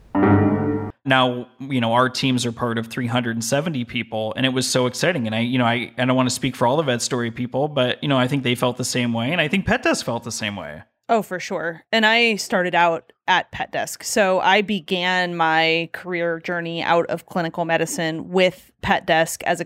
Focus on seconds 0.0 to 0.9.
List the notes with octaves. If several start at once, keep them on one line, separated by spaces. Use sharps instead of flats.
G2
G#2
D3
A3